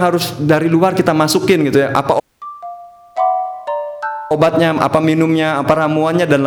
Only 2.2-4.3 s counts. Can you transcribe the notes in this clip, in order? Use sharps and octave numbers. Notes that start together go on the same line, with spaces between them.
D6
F5
D#5 E5 F#5 B5 C6 D6
D5 A#5 C6
A5 E6 F#6 G6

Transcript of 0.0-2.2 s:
harus dari luar kita masukin gitu ya. Apa